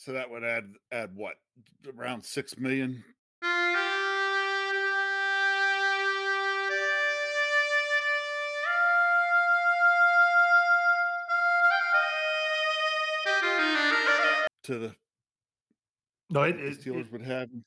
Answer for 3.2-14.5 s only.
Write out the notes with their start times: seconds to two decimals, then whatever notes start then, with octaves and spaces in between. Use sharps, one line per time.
3.42 F4
3.75 G4
4.73 G4
6.70 D5
8.01 D5
8.67 F5
11.29 F5
11.62 F5
11.71 G5
11.80 F5
11.94 D#5
13.26 G4
13.42 F4
13.59 D#4
13.75 D4
13.92 A#4
14.08 D5
14.19 F5
14.24 D#5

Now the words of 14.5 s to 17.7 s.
to the, No, it, the Steelers it would have.